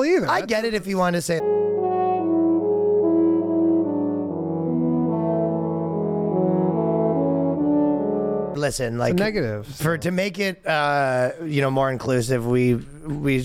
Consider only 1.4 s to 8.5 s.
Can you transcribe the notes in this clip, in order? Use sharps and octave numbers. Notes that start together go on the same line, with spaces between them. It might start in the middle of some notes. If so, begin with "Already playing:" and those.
Already playing: G#2 F#3 G#4
F#4
E4
G#4
E4
E4
D4
F#2 E3
B3
A3
A3
G#3
F#3
A3
C#4
D2 D3 F#3 D4
G#3